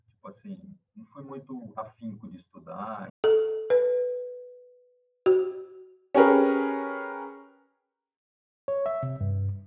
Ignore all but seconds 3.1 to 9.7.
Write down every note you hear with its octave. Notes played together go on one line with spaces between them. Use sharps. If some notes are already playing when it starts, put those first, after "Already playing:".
A4
B4
F#4
C#4 G4 G#4 A#4 B4
C#5
E5
C3
G2